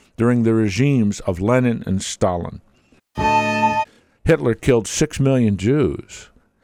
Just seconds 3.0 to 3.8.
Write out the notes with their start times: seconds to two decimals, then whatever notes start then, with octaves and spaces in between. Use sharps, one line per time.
3.18 D2 A2 A3 D#5 A5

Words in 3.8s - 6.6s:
Hitler killed 6 million Jews.